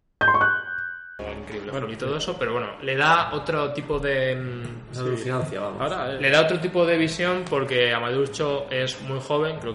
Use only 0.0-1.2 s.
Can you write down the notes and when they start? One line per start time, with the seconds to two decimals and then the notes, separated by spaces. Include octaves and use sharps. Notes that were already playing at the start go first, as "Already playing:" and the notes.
0.21 G6
0.28 C6
0.34 C#6
0.41 F#6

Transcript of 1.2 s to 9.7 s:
Increíble Bueno, y todo eso, pero bueno, le da otro tipo de. mm, Es alucinancia, vamos. Ahora, eh, Le da otro tipo de visión porque Amadeus Cho es muy joven, creo